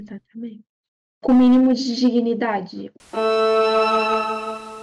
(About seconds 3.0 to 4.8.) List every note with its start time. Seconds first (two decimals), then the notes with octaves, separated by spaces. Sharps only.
3.15 A3 E6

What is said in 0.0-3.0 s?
Exatamente. Com o mínimo de dignidade.